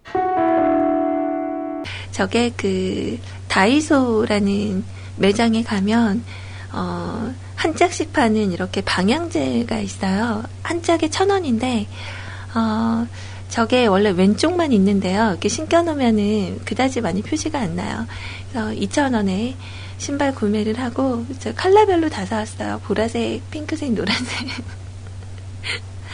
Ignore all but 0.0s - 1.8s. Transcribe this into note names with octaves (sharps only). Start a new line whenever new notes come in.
F#4
E4
D4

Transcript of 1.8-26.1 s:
저게 그 다이소라는 매장에 가면 어, 한 짝씩 파는 이렇게 방향제가 있어요. 한 짝에 천 원인데 어, 저게 원래 왼쪽만 있는데요. 이렇게 신겨놓으면은 그다지 많이 표시가 안 나요. 그래서 2,000원에 신발 구매를 하고, 저 컬러별로 다 사왔어요. 보라색, 핑크색, 노란색.